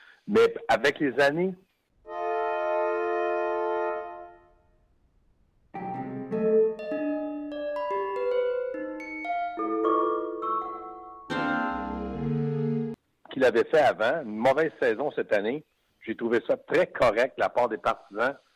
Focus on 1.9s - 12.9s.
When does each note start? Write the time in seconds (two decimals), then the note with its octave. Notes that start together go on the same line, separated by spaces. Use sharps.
2.07 F4 A4 D#5
5.75 B1 F#3 G4
5.94 C3 G3 G#3
6.31 F#3 A3 A4 D#5
6.79 D#5
6.91 D4
7.52 D5
7.76 B5
7.91 G4
8.16 B4
8.31 C5
8.74 D#4
9.00 C#7
9.25 F5
9.57 E4 A4
9.84 F4 A4 B4 D#5 C#6 D6
10.42 C#6 E6
10.62 F#5
11.30 A#3 C4 D4 G#4 C5 F5
11.72 C2
12.13 D3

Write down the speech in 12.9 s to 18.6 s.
qu'il avait fait avant, une mauvaise saison cette année, j'ai trouvé ça très correct de la part des partisans